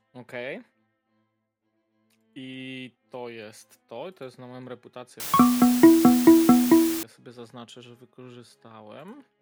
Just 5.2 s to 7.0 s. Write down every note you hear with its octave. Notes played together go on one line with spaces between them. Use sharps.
C#6
B3 D6
B3
E4
B3
E4
B3
E4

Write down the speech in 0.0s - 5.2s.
Okej. Okay. I to jest to. To jest na moją reputację.